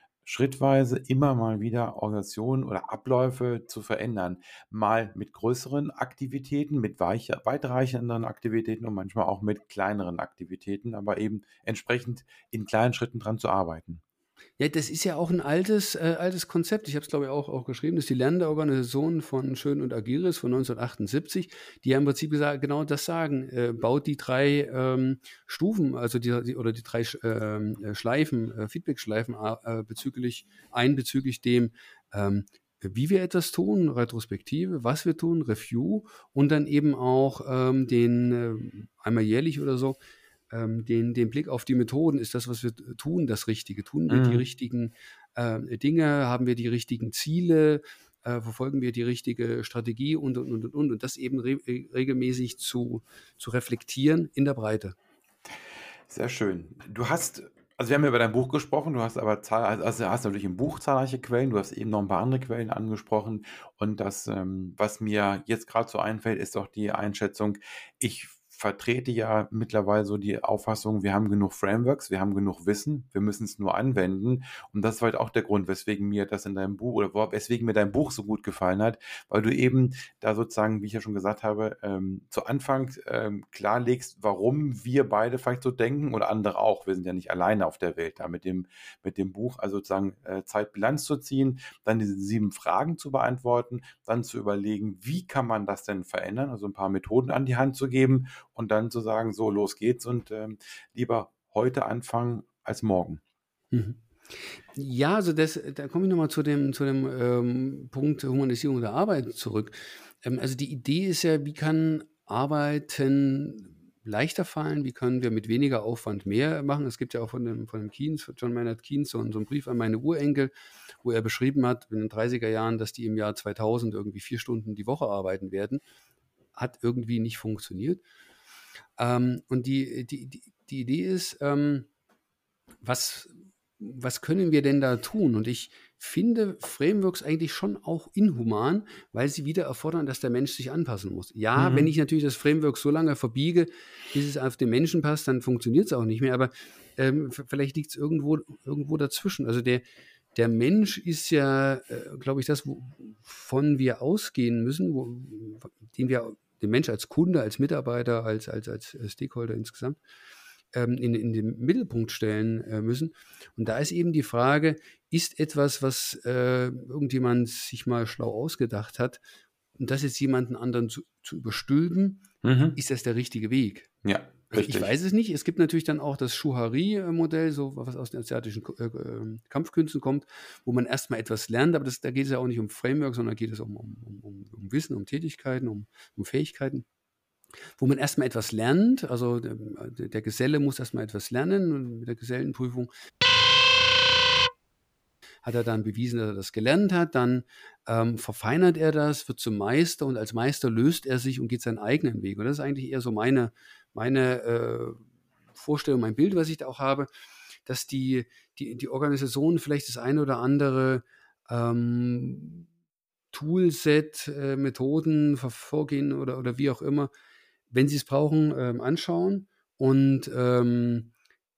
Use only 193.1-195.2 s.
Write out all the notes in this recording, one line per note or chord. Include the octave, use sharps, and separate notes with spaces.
B4 C5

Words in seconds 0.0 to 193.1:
schrittweise immer mal wieder Organisationen oder Abläufe zu verändern. Mal mit größeren Aktivitäten, mit weicher, weitreichenden Aktivitäten und manchmal auch mit kleineren Aktivitäten, aber eben entsprechend in kleinen Schritten dran zu arbeiten. Ja, das ist ja auch ein altes, äh, altes Konzept. Ich habe es, glaube ich, auch, auch geschrieben. Das ist die lernende Organisation von Schön und Agiris von 1978, die ja im Prinzip gesagt, genau das sagen. Äh, baut die drei ähm, Stufen, also die, die oder die drei ähm, äh, Schleifen, äh, Feedback-Schleifen äh, bezüglich, ein bezüglich dem, ähm, wie wir etwas tun, Retrospektive, was wir tun, Review und dann eben auch ähm, den äh, einmal jährlich oder so ähm, den, den Blick auf die Methoden, ist das, was wir tun, das Richtige? Tun wir mhm. die richtigen äh, Dinge? Haben wir die richtigen Ziele? Äh, verfolgen wir die richtige Strategie und, und, und, und, und das eben re regelmäßig zu, zu reflektieren in der Breite. Sehr schön. Du hast also wir haben ja über dein Buch gesprochen, du hast aber zahl also hast natürlich im Buch zahlreiche Quellen, du hast eben noch ein paar andere Quellen angesprochen und das, ähm, was mir jetzt gerade so einfällt, ist doch die Einschätzung, ich vertrete ja mittlerweile so die Auffassung, wir haben genug Frameworks, wir haben genug Wissen, wir müssen es nur anwenden. Und das war halt auch der Grund, weswegen mir das in deinem Buch oder weswegen mir dein Buch so gut gefallen hat, weil du eben da sozusagen, wie ich ja schon gesagt habe, ähm, zu Anfang ähm, klarlegst, warum wir beide vielleicht so denken oder andere auch. Wir sind ja nicht alleine auf der Welt da mit dem, mit dem Buch, also sozusagen äh, Zeitbilanz zu ziehen, dann diese sieben Fragen zu beantworten, dann zu überlegen, wie kann man das denn verändern, also ein paar Methoden an die Hand zu geben und dann zu sagen, so los geht's und ähm, lieber heute anfangen als morgen. Mhm. Ja, also das, da komme ich nochmal zu dem, zu dem ähm, Punkt Humanisierung der Arbeit zurück. Ähm, also die Idee ist ja, wie kann Arbeiten leichter fallen, wie können wir mit weniger Aufwand mehr machen. Es gibt ja auch von dem, von dem Keynes, John Maynard Keynes, so, so einen Brief an meine Urenkel, wo er beschrieben hat, in den 30er Jahren, dass die im Jahr 2000 irgendwie vier Stunden die Woche arbeiten werden. Hat irgendwie nicht funktioniert. Ähm, und die, die, die, die Idee ist, ähm, was, was können wir denn da tun? Und ich finde Frameworks eigentlich schon auch inhuman, weil sie wieder erfordern, dass der Mensch sich anpassen muss. Ja, mhm. wenn ich natürlich das Framework so lange verbiege, bis es auf den Menschen passt, dann funktioniert es auch nicht mehr. Aber ähm, vielleicht liegt es irgendwo, irgendwo dazwischen. Also der, der Mensch ist ja, äh, glaube ich, das, wovon wir ausgehen müssen, wo, den wir den Mensch als Kunde, als Mitarbeiter, als, als, als Stakeholder insgesamt ähm, in, in den Mittelpunkt stellen äh, müssen. Und da ist eben die Frage, ist etwas, was äh, irgendjemand sich mal schlau ausgedacht hat, und das jetzt jemanden anderen zu, zu überstülpen, mhm. ist das der richtige Weg? Ja. Also ich weiß es nicht. Es gibt natürlich dann auch das Shuhari-Modell, so was aus den asiatischen äh, äh, Kampfkünsten kommt, wo man erstmal etwas lernt, aber das, da geht es ja auch nicht um Framework, sondern geht es um, um, um, um Wissen, um Tätigkeiten, um, um Fähigkeiten wo man erstmal etwas lernt. Also der, der, Geselle muss erstmal etwas lernen und mit der Gesellenprüfung